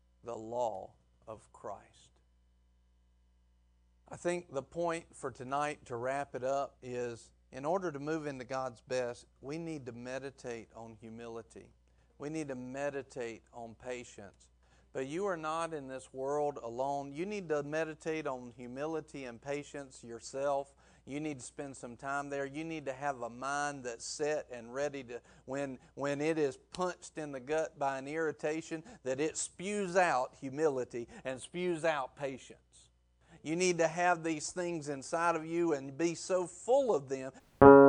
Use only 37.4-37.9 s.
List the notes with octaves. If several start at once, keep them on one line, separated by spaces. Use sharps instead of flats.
C#3